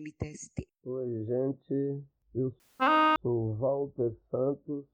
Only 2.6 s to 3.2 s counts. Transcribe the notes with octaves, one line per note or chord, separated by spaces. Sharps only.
C4
D#4